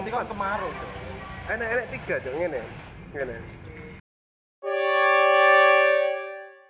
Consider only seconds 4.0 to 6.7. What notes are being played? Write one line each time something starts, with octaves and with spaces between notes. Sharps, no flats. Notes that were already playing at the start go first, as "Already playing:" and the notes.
G4 C#5 D5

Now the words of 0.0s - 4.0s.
empat. Cok. Enak-enak tiga, Cok, ngene. Ngene.